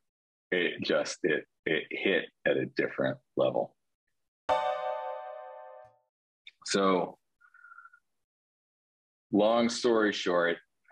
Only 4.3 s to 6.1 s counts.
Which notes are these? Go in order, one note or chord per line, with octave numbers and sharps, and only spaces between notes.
C5 D5 D#5 F#5 A5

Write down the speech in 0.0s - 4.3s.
It just it it hit at a different level.